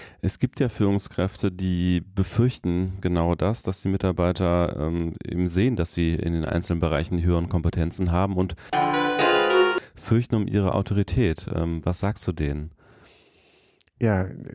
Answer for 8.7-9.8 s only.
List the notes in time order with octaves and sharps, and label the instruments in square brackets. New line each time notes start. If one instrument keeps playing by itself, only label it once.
[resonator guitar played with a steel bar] D3 F3 [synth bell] F#5 G5 B5
[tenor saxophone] B4
[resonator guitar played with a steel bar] G#3 F4 C5
[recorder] F#4 [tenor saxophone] A#4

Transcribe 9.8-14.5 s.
fürchten um ihre Autorität. Ähm, was sagst du denen? Ja,